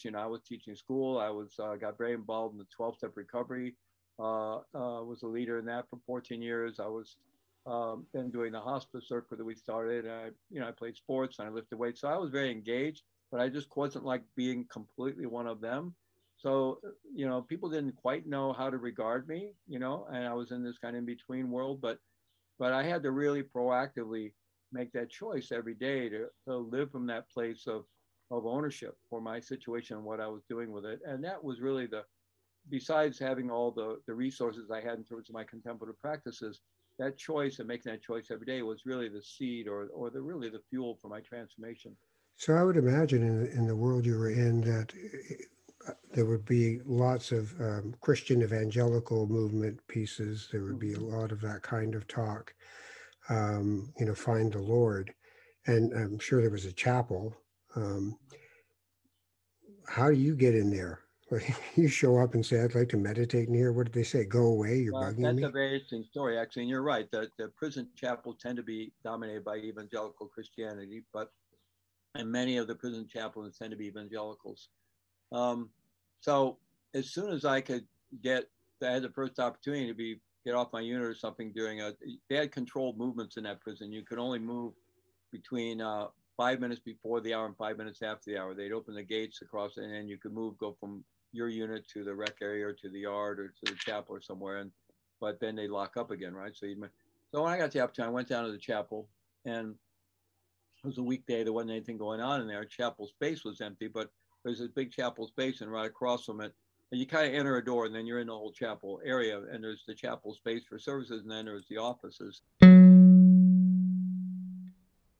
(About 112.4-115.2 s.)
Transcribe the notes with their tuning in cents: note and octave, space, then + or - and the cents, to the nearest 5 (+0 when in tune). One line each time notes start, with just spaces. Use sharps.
F#3 -10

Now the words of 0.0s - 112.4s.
You know, I was teaching school, I was, uh, got very involved in the 12 step recovery, was a leader in that for 14 years. I was um, then doing the hospice circuit that we started. I, you know, I played sports and I lifted weights. So I was very engaged, but I just wasn't like being completely one of them. So, you know, people didn't quite know how to regard me, you know, and I was in this kind of in between world, but but I had to really proactively make that choice every day to, to live from that place of, of ownership for my situation and what I was doing with it. And that was really the, besides having all the, the resources I had in terms of my contemplative practices, that choice and making that choice every day was really the seed or, or the really the fuel for my transformation. So I would imagine in, in the world you were in that there would be lots of um, Christian evangelical movement pieces. There would be a mm-hmm. lot of that kind of talk. Um, you know, find the Lord, and I'm sure there was a chapel. Um, how do you get in there? You show up and say, "I'd like to meditate in here." What did they say? Go away! You're well, bugging that's me. That's a very interesting story, actually. And you're right. The the prison chapels tend to be dominated by evangelical Christianity, but and many of the prison chaplains tend to be evangelicals. Um, so as soon as I could get, I had the first opportunity to be get off my unit or something during a. They had controlled movements in that prison. You could only move between uh, five minutes before the hour and five minutes after the hour. They'd open the gates across, and then you could move, go from your unit to the rec area or to the yard or to the chapel or somewhere. And but then they lock up again, right? So you. So when I got the opportunity, I went down to the chapel, and it was a weekday. There wasn't anything going on in there. Chapel space was empty, but there's this big chapel space, and right across from it, and you kind of enter a door, and then you're in the whole chapel area, and there's the chapel space for services, and then there's the offices.